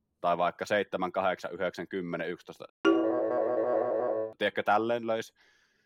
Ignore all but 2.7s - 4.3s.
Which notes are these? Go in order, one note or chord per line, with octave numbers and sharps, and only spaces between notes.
A2 E4 G4
B2
A2
B2
A2
B2
A2
B2
A2
B2
A2
B2
A2
B2
A2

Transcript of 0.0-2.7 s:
tai vaikka seitsemän, kahdeksan, yhdeksän, kymmenen, yksitoista.